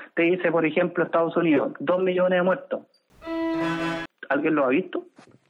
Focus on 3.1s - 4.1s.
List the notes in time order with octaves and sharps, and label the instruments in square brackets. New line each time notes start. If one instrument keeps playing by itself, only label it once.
[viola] E4
[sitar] D#3
C#3 E3
C#3 E3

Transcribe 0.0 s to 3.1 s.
te dice, por ejemplo, Estados Unidos, 2 millones de muertos.